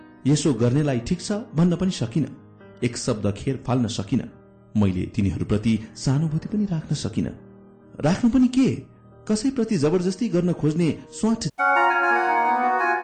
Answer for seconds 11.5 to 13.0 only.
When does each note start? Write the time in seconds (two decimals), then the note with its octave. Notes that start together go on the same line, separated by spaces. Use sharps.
11.59 C#4 F#5
11.76 F4 A#5
11.89 G#5
11.93 F4
12.03 G#5
12.10 A#3 F#5
12.28 D#4
12.46 B3
12.62 F#4
12.79 F4 G#5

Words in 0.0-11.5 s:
यसो गर्नेलाई ठिक छ भन्न पनि सकिन एक शब्द खेर फाल्न सकिन मैले तिनीहरूप्रति सहानुभूति पनि राख्न सकिन। राख्नु पनि के? कसैप्रति जबरजस्ती गर्न खोज्ने स्वाट